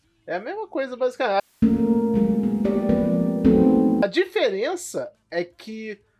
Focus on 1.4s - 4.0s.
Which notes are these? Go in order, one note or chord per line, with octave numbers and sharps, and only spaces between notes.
A3 A#3 C#4
F#3 G#3 G#4
B3
A#3 G4 D5
F3 G#3 A#3 C4 B4
F#3 A3 B3 C4 D#4 A4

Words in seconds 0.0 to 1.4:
É a mesma coisa, basicamente.